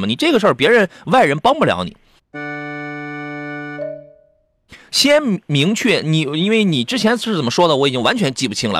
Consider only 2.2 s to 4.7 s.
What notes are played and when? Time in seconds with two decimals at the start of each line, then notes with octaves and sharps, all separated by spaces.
2.34 D3 D5 F#5
3.78 D5 D#5